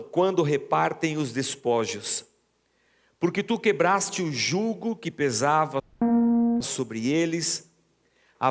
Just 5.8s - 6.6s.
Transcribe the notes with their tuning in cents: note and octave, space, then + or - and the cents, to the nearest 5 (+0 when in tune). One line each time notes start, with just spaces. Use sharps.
A#3 +10